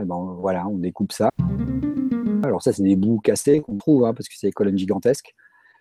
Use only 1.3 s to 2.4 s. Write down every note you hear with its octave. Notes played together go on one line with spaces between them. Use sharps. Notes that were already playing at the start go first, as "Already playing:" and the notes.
D2 C3 F3
G3
A#3
C4
D4
C4
A#3
G#3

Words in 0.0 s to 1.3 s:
Et ben voilà, on découpe ça.